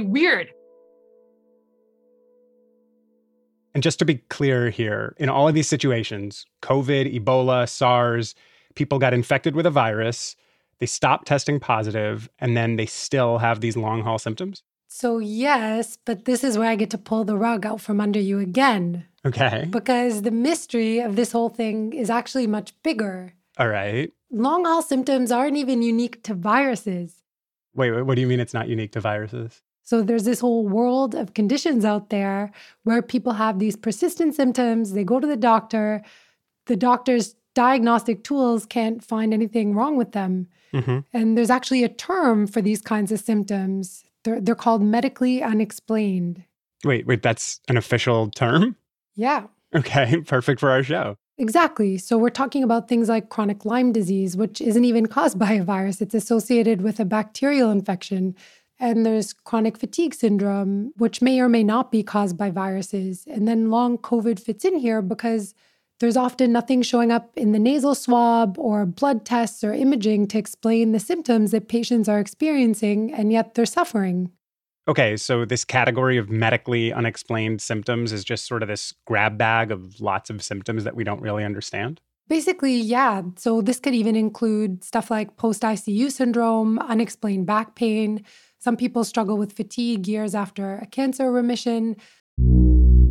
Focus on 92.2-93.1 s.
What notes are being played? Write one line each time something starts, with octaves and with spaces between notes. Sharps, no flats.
B1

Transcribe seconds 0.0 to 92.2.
weird And just to be clear here, in all of these situations, COVID, Ebola, SARS, people got infected with a virus, they stopped testing positive, and then they still have these long haul symptoms? So, yes, but this is where I get to pull the rug out from under you again. Okay. Because the mystery of this whole thing is actually much bigger. All right. Long haul symptoms aren't even unique to viruses. Wait, wait, what do you mean it's not unique to viruses? So there's this whole world of conditions out there where people have these persistent symptoms. They go to the doctor. The doctor's diagnostic tools can't find anything wrong with them. Mm-hmm. And there's actually a term for these kinds of symptoms. They're, they're called medically unexplained. Wait, wait, that's an official term? Yeah. Okay, perfect for our show. Exactly. So we're talking about things like chronic Lyme disease, which isn't even caused by a virus. It's associated with a bacterial infection. And there's chronic fatigue syndrome, which may or may not be caused by viruses. And then long COVID fits in here because there's often nothing showing up in the nasal swab or blood tests or imaging to explain the symptoms that patients are experiencing, and yet they're suffering. Okay, so this category of medically unexplained symptoms is just sort of this grab bag of lots of symptoms that we don't really understand? Basically, yeah. So this could even include stuff like post ICU syndrome, unexplained back pain, some people struggle with fatigue years after a cancer remission,